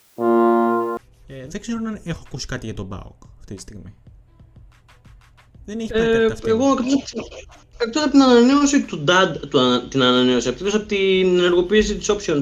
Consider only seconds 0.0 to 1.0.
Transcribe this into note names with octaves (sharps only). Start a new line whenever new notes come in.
A#2 F4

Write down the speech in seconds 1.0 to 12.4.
Ε, δεν ξέρω αν έχω ακούσει κάτι για τον Μπάουκ αυτή τη στιγμή. Δεν έχει πάει ε, κάτι Εγώ εκτό από την ανανέωση του DAD, του, την ανανέωση, εκτός από την ενεργοποίηση της option